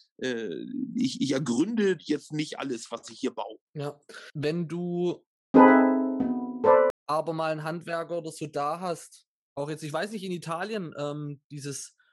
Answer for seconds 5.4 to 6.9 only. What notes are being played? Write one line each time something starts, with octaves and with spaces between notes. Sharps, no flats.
C4 D#4 G#4 A4 B4 A5
E5
B3
A4 B4 C5 D5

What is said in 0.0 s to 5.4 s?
äh, ich, ich ergründe jetzt nicht alles, was ich hier baue. Ja, wenn du